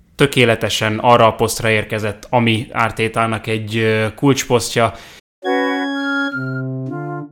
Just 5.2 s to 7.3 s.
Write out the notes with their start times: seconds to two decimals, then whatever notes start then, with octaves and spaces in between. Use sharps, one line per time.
5.44 C#4 F#4 B4 G#6
5.96 F6
6.34 C3
6.88 D3 F4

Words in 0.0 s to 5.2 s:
tökéletesen arra a posztra érkezett, ami Ártétának egy kulcsposztja,